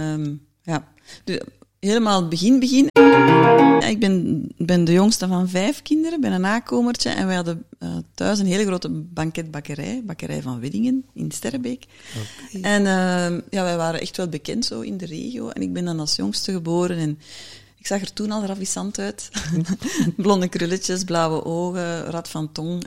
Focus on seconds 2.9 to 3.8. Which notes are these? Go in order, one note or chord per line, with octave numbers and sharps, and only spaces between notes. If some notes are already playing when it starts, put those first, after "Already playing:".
C#4 A#4
C3
E3
A#3
C#4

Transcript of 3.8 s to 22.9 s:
Ik ben, ben de jongste van vijf kinderen, ben een nakomertje. En wij hadden uh, thuis een hele grote banketbakkerij, bakkerij van Weddingen in Sterrebeek. En uh, ja, wij waren echt wel bekend zo in de regio. En ik ben dan als jongste geboren en ik zag er toen al ravissant uit. Blonde krulletjes, blauwe ogen, rad van tong.